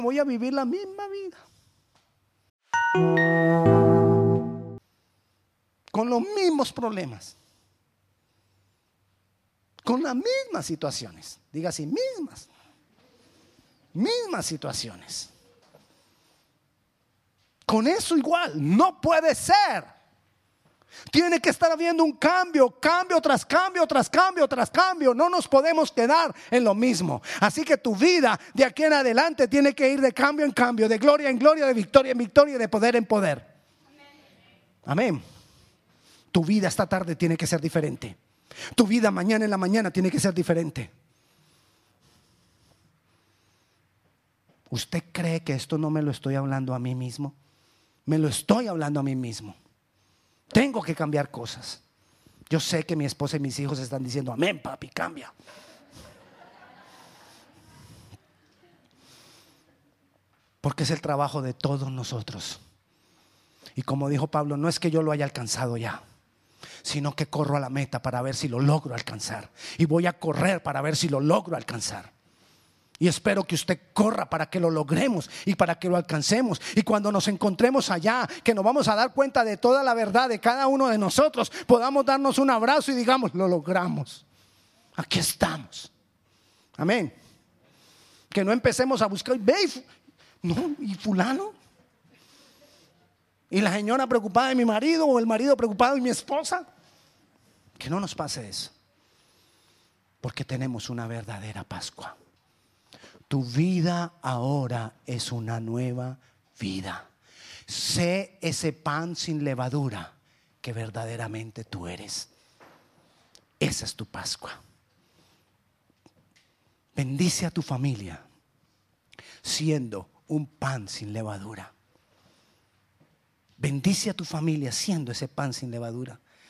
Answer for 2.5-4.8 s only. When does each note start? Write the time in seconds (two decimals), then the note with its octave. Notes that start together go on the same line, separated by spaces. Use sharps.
2.74 A#5 F#6
2.95 E3 F#4
3.17 A#6
3.66 A2 A#3 G4